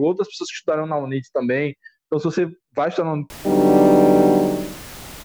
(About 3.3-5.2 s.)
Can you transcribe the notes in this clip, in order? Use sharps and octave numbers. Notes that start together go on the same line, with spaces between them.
D3 F#3 G3 B3 D4 D#4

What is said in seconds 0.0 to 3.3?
outras pessoas que estudaram na UNIT também. Então, se você vai estudar na UNIT,